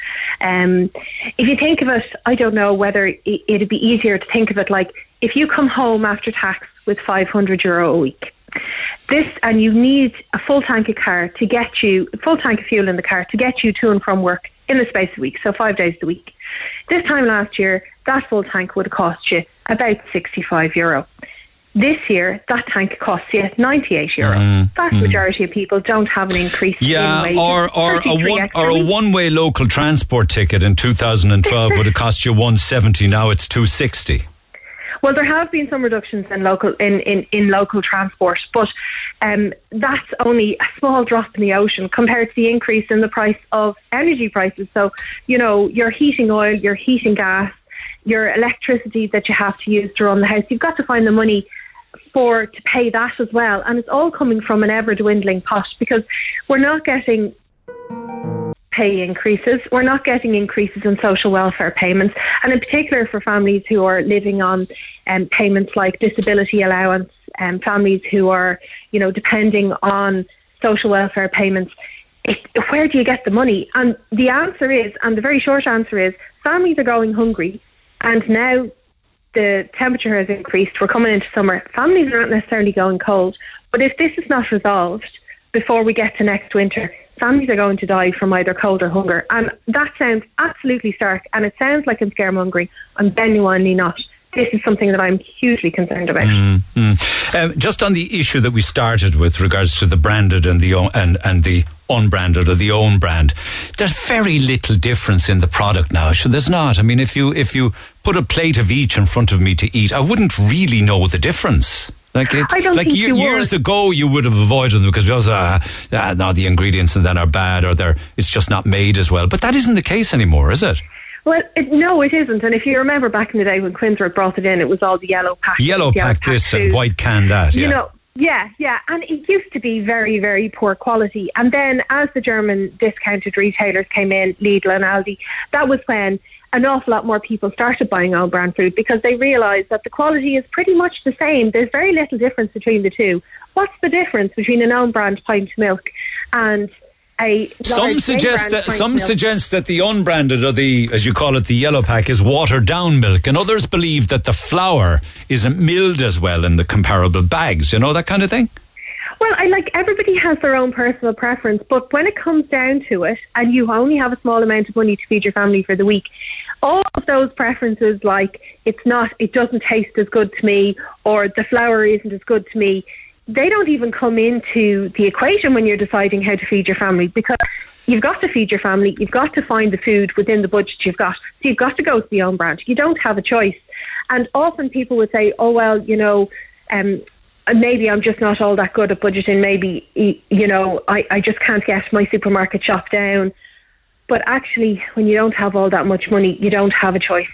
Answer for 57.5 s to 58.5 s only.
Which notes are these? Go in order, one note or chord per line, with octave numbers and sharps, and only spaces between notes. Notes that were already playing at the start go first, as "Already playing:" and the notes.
B4
A#3
G5
A1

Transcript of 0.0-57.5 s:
Um, if you think of it, I don't know whether it, it'd be easier to think of it like if you come home after tax with 500 euro a week, this and you need a full tank of car to get you full tank of fuel in the car to get you to and from work in the space of a week, so five days a week. This time last year, that full tank would have cost you about 65 euro. This year, that tank costs you 98 euro. Mm, Vast majority of people don't have an increase Yeah, in wages. or or a one or a one way local transport ticket in 2012 would have cost you 170. Now it's 260. Well, there have been some reductions in local in, in, in local transport, but um, that's only a small drop in the ocean compared to the increase in the price of energy prices. So, you know, your heating oil, your heating gas, your electricity that you have to use to run the house, you've got to find the money for to pay that as well, and it's all coming from an ever dwindling pot because we're not getting